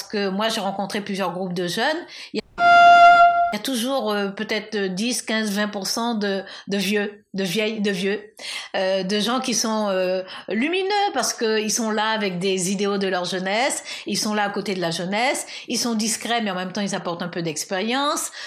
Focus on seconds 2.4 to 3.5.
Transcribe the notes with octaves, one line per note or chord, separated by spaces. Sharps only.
F5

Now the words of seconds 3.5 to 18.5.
y a toujours euh, peut-être 10, 15, 20% de, de vieux, de vieilles, de vieux, euh, de gens qui sont euh, lumineux parce qu'ils sont là avec des idéaux de leur jeunesse, ils sont là à côté de la jeunesse, ils sont discrets mais en même temps ils apportent un peu d'expérience,